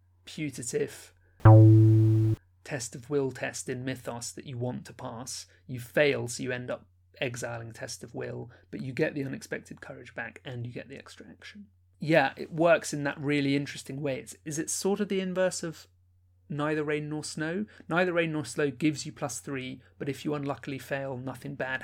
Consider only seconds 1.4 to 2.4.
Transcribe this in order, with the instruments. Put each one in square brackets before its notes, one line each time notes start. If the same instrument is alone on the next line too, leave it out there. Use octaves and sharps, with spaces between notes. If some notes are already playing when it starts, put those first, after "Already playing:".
[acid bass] A2